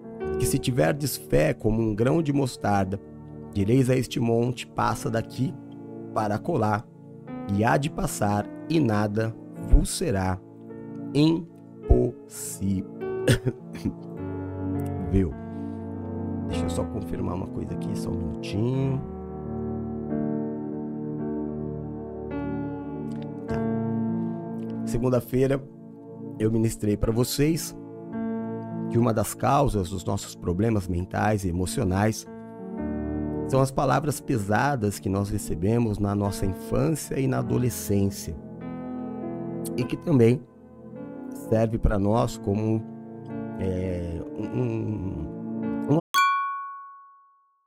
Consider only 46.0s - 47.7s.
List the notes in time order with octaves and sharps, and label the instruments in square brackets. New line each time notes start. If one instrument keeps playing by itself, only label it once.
[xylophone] C#6 F#6 D7